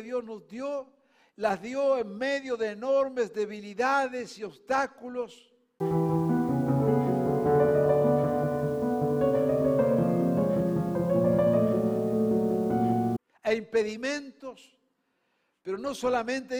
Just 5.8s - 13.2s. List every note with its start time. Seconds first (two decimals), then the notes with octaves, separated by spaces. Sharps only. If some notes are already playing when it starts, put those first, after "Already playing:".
Already playing: E3 G4
5.91 E3
6.09 E3
6.29 B3
6.48 C#3
6.68 C#3
6.80 A4
6.87 B3 G#4
7.07 F#3
7.26 D3
7.46 D3 A4
7.60 D5
7.65 D3
7.75 D#5
7.85 D3 D5
8.04 B3
8.23 D3
8.43 D3
8.63 D3
8.82 B3
9.01 D3
9.21 C3 C#5
9.34 D5
9.40 C3
9.49 D#5
9.60 C3 C#5
9.78 A#3 C5
9.98 F3
10.18 C3
10.37 G#3 C#5
10.56 F3
10.76 F3
10.95 F3 C5
11.10 C#5
11.14 A#2
11.24 D5
11.33 A#2
11.39 D5
11.53 A3 D#5
11.72 F#3
11.92 A3
12.12 A3
12.31 F#3
12.50 F#3
12.70 A#2 F#5
12.89 A#2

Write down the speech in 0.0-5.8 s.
Dios nos dio, las dio en medio de enormes debilidades y obstáculos